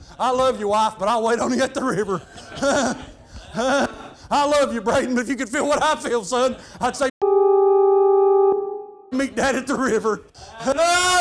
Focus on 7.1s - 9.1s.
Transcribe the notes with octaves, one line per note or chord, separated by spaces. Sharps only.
G4 G#4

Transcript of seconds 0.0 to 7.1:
I love you, wife, but I'll wait on you at the river. I love you, Braden, but if you could feel what I feel, son, I'd say